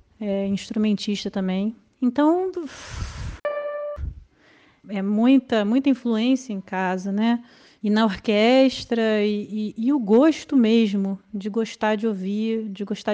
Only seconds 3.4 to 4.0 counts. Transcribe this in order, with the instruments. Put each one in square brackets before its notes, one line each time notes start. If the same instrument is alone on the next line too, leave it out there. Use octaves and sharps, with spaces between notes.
[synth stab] D5